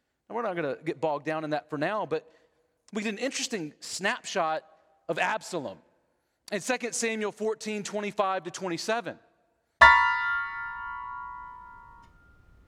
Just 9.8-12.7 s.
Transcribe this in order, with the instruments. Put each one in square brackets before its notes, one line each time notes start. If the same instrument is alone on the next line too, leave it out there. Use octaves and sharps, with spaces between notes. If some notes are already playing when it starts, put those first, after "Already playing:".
[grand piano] A#5 B5 C#6 F6 A6 B6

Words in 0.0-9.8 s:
And we're not going to get bogged down in that for now, but we get an interesting snapshot of Absalom in 2 Samuel 14 25 to 27.